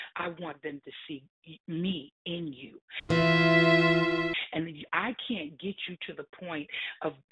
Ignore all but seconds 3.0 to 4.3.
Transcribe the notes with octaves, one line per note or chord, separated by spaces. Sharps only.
E3 F4 E5